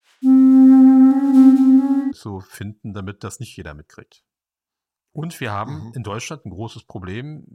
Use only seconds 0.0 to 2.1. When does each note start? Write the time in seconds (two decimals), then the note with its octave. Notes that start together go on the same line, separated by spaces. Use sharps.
0.23 C4
1.11 C#4
1.33 C4
1.56 C4
1.78 C#4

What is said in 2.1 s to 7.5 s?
zu finden, damit das nicht jeder mitkriegt. Und wir haben mhm. in Deutschland ein großes Problem.